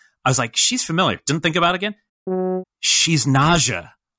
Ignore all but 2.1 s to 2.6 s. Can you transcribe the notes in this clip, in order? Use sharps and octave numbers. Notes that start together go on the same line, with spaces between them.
F#3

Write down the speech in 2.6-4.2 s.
She's Nadja.